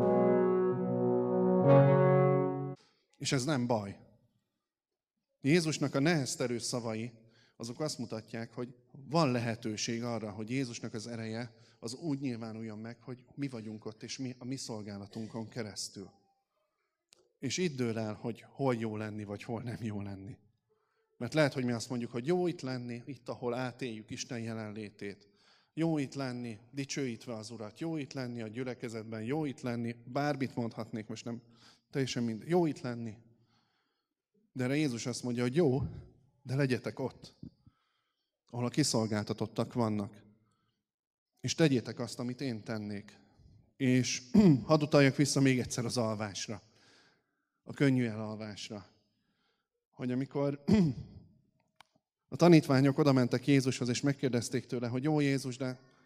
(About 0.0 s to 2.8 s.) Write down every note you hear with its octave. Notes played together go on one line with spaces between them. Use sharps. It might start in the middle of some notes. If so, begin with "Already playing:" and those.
Already playing: B2 F#3 G#3 B3
B2 F#3
C#3 F#3 A#3 C#4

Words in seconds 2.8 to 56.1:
És ez nem baj. Jézusnak a neheztelő szavai azok azt mutatják, hogy van lehetőség arra, hogy Jézusnak az ereje az úgy nyilvánuljon meg, hogy mi vagyunk ott, és mi a mi szolgálatunkon keresztül. És itt dől el, hogy hol jó lenni, vagy hol nem jó lenni. Mert lehet, hogy mi azt mondjuk, hogy jó itt lenni, itt, ahol átéljük Isten jelenlétét. Jó itt lenni, dicsőítve az Urat, jó itt lenni a gyülekezetben, jó itt lenni, bármit mondhatnék, most nem teljesen mind. Jó itt lenni. De erre Jézus azt mondja, hogy jó, de legyetek ott, ahol a kiszolgáltatottak vannak. És tegyétek azt, amit én tennék. És hadd utaljak vissza még egyszer az alvásra, a könnyű elalvásra. Hogy amikor a tanítványok oda mentek Jézushoz, és megkérdezték tőle, hogy jó Jézus, de